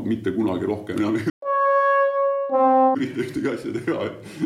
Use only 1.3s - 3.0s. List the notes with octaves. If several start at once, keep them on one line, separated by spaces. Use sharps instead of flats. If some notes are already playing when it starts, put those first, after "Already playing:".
C#5
C4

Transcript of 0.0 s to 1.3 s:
mitte kunagi rohkem enam ei